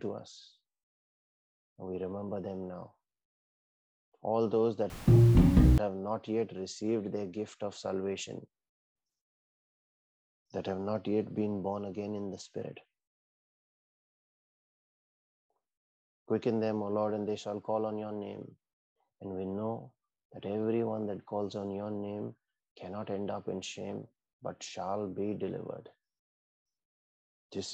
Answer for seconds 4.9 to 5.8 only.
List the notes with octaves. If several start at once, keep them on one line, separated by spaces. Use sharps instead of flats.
A#2
F#3 C#4
B1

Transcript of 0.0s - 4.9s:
to us. We remember them now. All those that